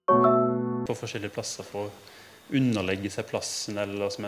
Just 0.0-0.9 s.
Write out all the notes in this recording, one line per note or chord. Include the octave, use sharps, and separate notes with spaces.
B2 A3 F#4 C#5 C#6
E5 E6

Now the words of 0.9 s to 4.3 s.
på forskjellige plasser for underlegge seg plassen, eller som